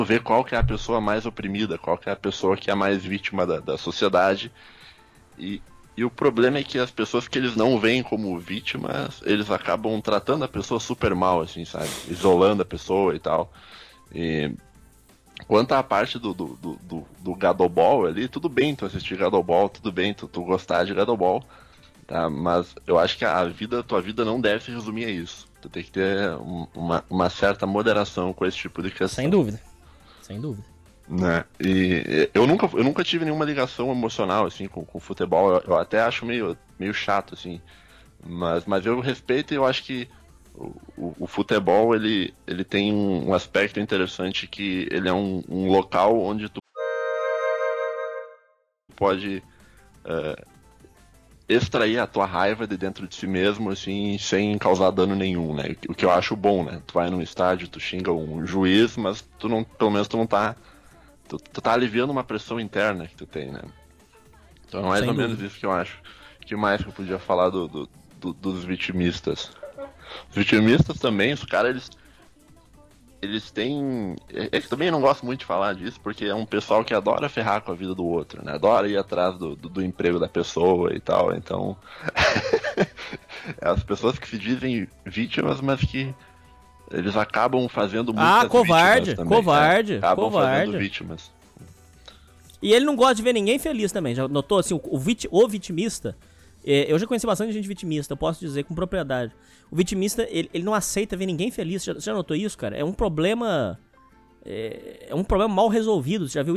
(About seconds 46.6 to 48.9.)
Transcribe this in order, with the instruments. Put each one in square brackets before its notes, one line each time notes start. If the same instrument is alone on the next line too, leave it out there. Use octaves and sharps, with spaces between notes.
[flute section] A#4 C5 D#5 D#6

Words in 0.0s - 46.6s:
ver qual que é a pessoa mais oprimida, qual que é a pessoa que é mais vítima da, da sociedade. E, e o problema é que as pessoas que eles não veem como vítimas, eles acabam tratando a pessoa super mal, assim, sabe? Isolando a pessoa e tal. E quanto à parte do, do, do, do, do Gadoball ali, tudo bem tu assistir Gadoball, tudo bem tu, tu gostar de Gadoball, tá? Mas eu acho que a vida, tua vida não deve se resumir a isso. Tu tem que ter um- uma, uma certa moderação com esse tipo de questão Sem dúvida. Sem dúvida. né? E eu nunca, eu nunca tive nenhuma ligação emocional assim com, com futebol. Eu, eu até acho meio, meio chato assim, mas, mas eu respeito e eu acho que o, o, o futebol ele, ele tem um, um aspecto interessante que ele é um, um local onde tu